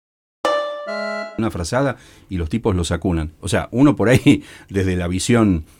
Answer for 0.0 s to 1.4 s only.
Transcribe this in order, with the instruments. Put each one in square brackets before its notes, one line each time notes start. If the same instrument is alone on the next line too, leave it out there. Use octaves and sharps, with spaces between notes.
[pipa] D5
[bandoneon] G#3 E5 F6